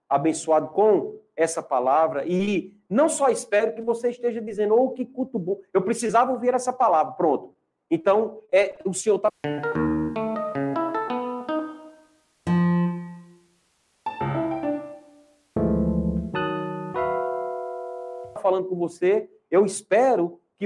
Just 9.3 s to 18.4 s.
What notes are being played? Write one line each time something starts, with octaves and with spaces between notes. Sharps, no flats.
D3
A#4
D#2
A3
D#5
C#3
E4
A4
B3
D#4
F3
A5
C#2
E4
G5
D4
D2 E3 F3 G#3 A3
D#3 F#3 A5 D#6 F#6
F#4 B4 E5 F5